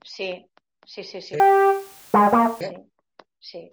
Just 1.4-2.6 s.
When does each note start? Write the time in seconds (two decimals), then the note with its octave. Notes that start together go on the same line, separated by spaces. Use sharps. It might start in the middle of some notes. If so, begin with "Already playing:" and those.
Already playing: G4
2.14 G#3
2.32 A#3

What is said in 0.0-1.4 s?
sí, sí, sí, sí, ¿Sí?